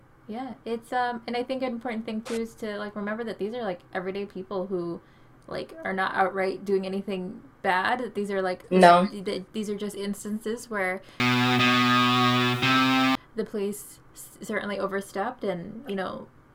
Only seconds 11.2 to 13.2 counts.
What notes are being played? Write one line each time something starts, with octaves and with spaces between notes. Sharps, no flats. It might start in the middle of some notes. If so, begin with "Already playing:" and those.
Already playing: B2
B2
C3